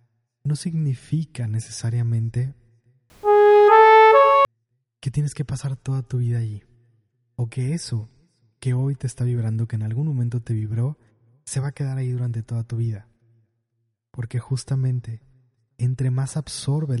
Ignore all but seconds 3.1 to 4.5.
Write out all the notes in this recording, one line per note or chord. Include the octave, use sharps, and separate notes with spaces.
G#4
A4
C#5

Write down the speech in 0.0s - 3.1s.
no significa necesariamente